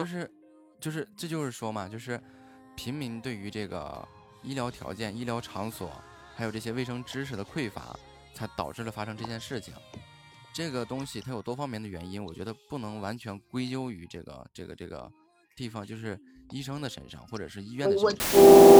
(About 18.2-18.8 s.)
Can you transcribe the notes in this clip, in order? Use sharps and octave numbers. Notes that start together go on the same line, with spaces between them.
F2 E3 G3 B3 G4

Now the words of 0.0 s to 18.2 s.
就是就是这就是说嘛，就是平民对于这个医疗条件、医疗场所还有这些卫生知识的匮乏，才导致了发生这件事情。这个东西它有多方面的原因，我觉得不能完全归咎于这个这个这个地方，就是医生的身上，或者是医院的我身上。